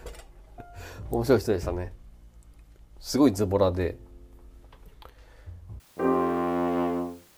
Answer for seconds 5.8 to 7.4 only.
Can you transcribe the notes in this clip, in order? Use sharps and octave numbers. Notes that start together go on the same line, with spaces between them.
F2 C4 D#4 G4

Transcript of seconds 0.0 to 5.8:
う、面白い人でしたね。すごいズボラで、